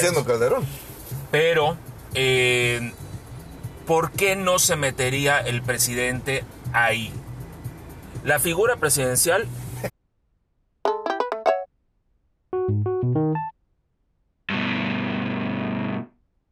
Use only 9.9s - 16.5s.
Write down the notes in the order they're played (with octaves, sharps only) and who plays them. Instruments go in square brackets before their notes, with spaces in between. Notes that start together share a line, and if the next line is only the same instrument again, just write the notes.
[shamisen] G#3 A4
E4 G4
B4
A3
C#5 E5 F#5
[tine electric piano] F#4
G#2
F#4
B2
D#3
A5
[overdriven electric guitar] G2 B2